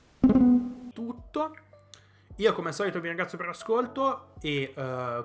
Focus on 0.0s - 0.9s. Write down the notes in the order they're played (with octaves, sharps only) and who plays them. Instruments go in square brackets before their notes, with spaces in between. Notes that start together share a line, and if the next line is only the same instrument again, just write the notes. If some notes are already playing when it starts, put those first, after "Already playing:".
[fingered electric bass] C4
G#3
C4
B3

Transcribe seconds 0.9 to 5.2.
tutto. Io come al solito vi ringrazio per l'ascolto e uh,